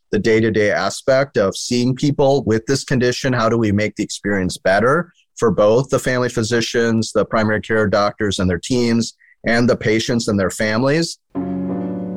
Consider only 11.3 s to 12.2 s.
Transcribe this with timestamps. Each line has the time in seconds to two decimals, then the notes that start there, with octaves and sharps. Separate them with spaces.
11.35 F#2 C#3 F#3 C#4 F4
11.68 A2 F#3 B3 D4 F4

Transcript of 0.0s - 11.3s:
the day to day aspect of seeing people with this condition. How do we make the experience better for both the family physicians, the primary care doctors and their teams, and the patients and their families?